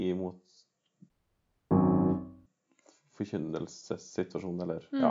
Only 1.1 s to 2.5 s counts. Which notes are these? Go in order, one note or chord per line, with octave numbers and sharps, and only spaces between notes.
G#1 F#2 D#3 F#3